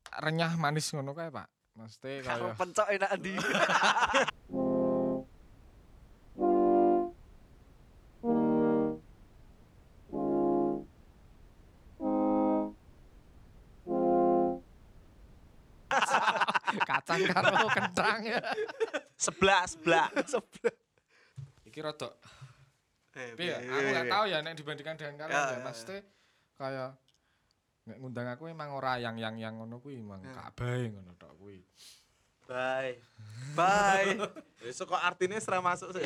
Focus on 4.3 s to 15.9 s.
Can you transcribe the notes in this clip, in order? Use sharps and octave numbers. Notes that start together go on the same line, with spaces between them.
C3 F3 G#3 C4
G3 B3 D4 F4
D#3 G3 A#3
D#3 G#3 C#4 F4
G#3 C4 D#4
F3 G#3 C4 F4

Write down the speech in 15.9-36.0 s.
kacang karo kentang ya Sebelah, sebelah. iki rodok Eh, Piye, aku piye. tahu ya nek dibandingkan dengan kalian Ya, ya, ya, mesti kayak nek ngundang aku emang ora yang yang yang ngono kuwi emang Ya. gak bae ngono tok kuwi Bye. Bye. Wis kok artine serah masuk saya.